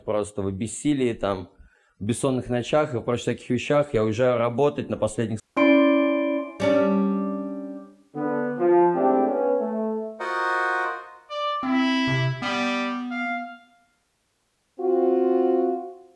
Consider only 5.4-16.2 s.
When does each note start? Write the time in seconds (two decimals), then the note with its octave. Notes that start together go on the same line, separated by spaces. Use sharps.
5.57 C#4 E4 D5 C6 D7
6.60 G3 C#4 D4
8.14 D3 B3
8.59 F3
8.95 G#2 A3 C4 D4 E4 G4
9.28 B3 C#4
9.60 A3
10.20 F4 F#4 A#4 C5 D#5 F#5
11.30 D5
11.63 C4 E4
12.07 C3
12.42 G3 B3
13.11 F5
14.79 C4 F4 F#4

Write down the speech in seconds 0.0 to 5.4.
просто в бессилии, там, бессонных ночах и в прочих таких вещах. Я уезжаю работать на последних